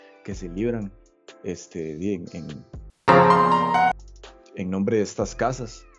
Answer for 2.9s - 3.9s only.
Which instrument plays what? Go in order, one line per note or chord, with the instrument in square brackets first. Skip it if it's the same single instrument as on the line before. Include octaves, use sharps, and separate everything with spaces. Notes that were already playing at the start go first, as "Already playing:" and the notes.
[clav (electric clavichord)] C#3 F3 C4 [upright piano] A#5
[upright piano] C6
A#5
F#5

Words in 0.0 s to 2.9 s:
se libran este, en,